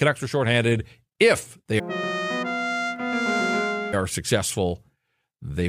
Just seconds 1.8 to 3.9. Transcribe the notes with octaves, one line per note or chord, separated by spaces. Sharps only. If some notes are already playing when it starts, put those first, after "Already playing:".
Already playing: F3 G#3
F#3 D#5
F#3
B3
F5
B3 F5
A#3
G#3
F#3
G#3